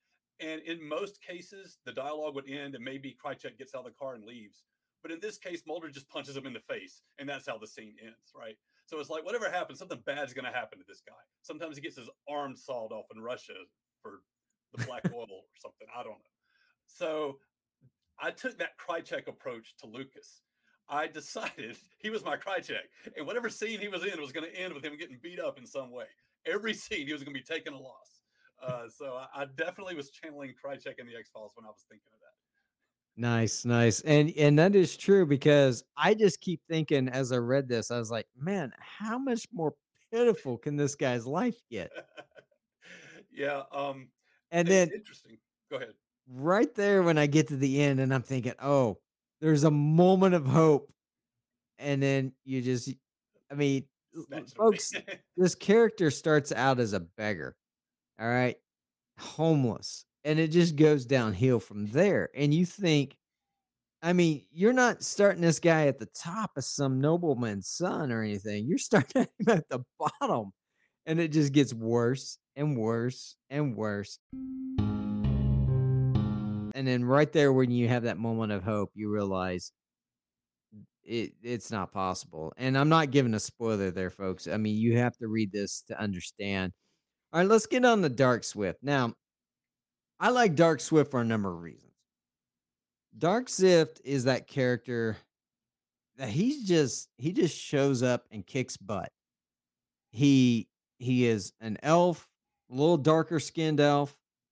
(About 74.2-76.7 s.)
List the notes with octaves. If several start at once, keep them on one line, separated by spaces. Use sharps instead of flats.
C4
G#2
C2
C3
G#2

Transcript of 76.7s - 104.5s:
And then right there, when you have that moment of hope, you realize it it's not possible. And I'm not giving a spoiler there, folks. I mean, you have to read this to understand. All right, let's get on the Dark Swift. Now, I like Dark Swift for a number of reasons. Dark Swift is that character that he's just he just shows up and kicks butt. He he is an elf, a little darker skinned elf,